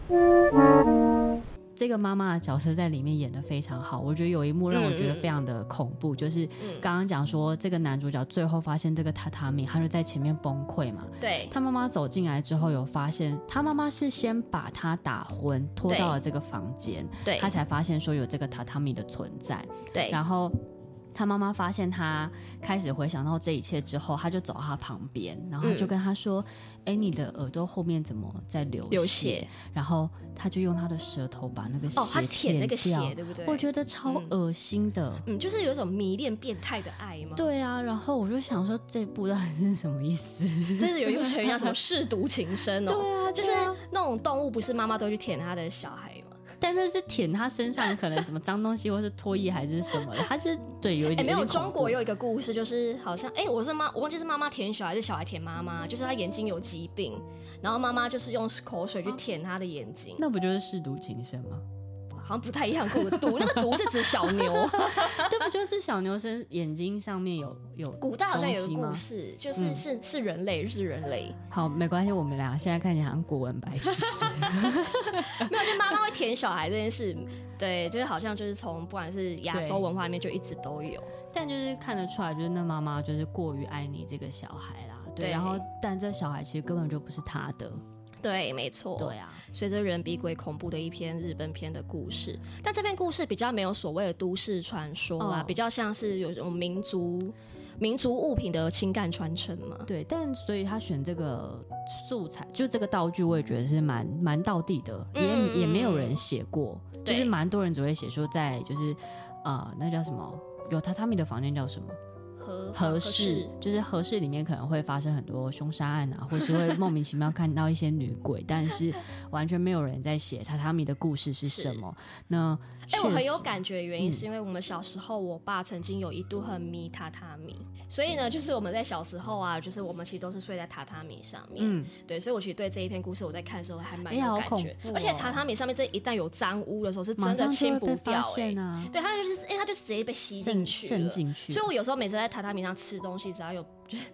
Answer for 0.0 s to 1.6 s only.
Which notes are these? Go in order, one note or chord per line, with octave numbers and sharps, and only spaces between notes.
F4 D5
D3 C#4 A4 A#5
A#3 D#4